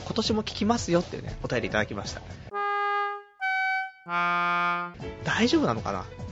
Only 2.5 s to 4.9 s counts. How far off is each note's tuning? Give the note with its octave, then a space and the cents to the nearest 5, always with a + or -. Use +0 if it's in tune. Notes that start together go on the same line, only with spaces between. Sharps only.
G#4 -35
F#5 +45
F3 +0